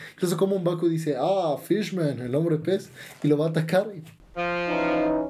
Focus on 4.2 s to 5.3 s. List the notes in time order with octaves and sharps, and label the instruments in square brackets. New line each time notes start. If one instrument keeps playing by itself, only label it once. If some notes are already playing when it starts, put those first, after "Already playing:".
[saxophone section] F3
[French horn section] E3 C#4 D#4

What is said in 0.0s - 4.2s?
Incluso como un Baku dice, ah, Fishman, el hombre pez, y lo va a atacar y